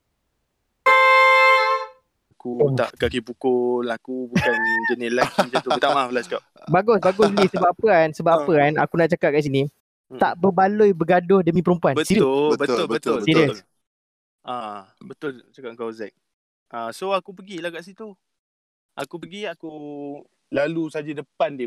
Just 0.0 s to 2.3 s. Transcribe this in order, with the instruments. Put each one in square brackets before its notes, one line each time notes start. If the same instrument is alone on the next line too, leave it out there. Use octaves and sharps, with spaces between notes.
[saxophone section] A4 C5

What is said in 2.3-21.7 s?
Aku oh. tak kaki pukul. Aku bukan jenis lelaki macam tu. Minta maaf lah cakap. Bagus, bagus ni. Sebab apa kan? Sebab apa kan? Aku nak cakap kat sini. Hmm. Tak berbaloi bergaduh demi perempuan. Betul, betul, betul. betul, betul. Serius. Ah, betul cakap kau Zack. Ah, so aku pergilah kat situ. Aku pergi, aku lalu saja depan dia.